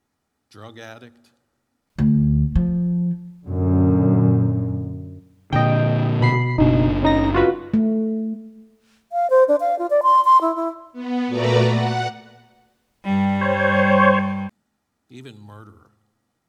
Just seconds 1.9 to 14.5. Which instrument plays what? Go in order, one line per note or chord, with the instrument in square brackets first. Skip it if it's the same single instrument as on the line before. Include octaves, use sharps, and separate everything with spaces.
[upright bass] D2
F3
[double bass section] F#2 A#2 D3
[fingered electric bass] A#2 D3 [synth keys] D#5 G5
[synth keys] B2 B5 C7
[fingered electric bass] F#1 D4 [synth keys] B2 D#4
[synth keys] C#3 D#4 A#6
F4 F#4 B4
[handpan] A3
[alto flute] F5
C5
D4
F5
F4
D5
C6
C6
E4
E4
[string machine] B3
A#2 A3 F#4 B4 D5 A#5
F#5
[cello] G2 G3
[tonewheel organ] C5 C#5